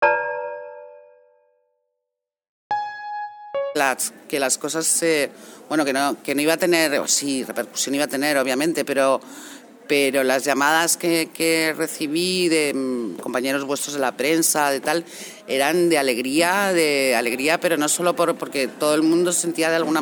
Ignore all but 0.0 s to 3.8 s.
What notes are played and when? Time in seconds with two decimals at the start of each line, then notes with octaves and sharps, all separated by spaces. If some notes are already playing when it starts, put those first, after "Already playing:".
0.02 B4 D5 A5 A#5
2.71 G#5
3.54 C#5